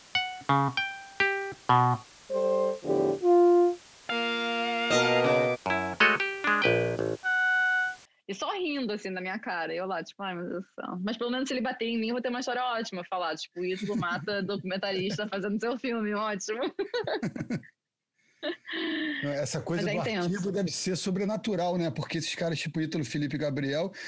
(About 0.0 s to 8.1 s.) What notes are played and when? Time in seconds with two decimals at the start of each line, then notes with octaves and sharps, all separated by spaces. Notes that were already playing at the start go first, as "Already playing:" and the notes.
0.15 F#5
0.49 C#3
0.77 G5
1.20 G4
1.69 B2
2.29 G3 A4 C5
2.84 E2 A2 D3 F3 G4
3.22 F4
4.10 A#3 F4 F5
4.90 B2 A#4 D#5 A5
5.24 C#3 D6
5.66 F#2 E4
6.00 G#3 A3 F#4 A4 C#5 D#5
6.20 G4
6.44 G#3 D4
6.62 A#1 B4 G5
6.99 A1
7.25 F#5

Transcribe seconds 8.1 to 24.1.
E só rindo, assim, da minha cara. E eu lá, tipo, ai, meu Deus do céu. Mas pelo menos se ele bater em mim, eu vou ter uma história ótima. Falar, tipo, isso mata documentarista fazendo seu filme, ótimo. Essa coisa é do intenso. arquivo deve ser sobrenatural, né? Porque esses caras, tipo Ítalo, Felipe e Gabriel,